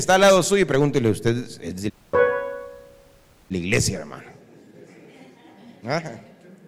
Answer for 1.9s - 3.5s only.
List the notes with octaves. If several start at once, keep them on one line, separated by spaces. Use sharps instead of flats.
B4 C#5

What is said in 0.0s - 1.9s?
está al lado suyo y pregúntele, usted es de